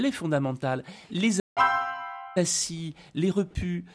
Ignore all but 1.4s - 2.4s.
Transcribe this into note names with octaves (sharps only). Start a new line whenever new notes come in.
F5 G5 B5 C6 E6 G6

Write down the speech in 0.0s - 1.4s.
est fondamentale. Les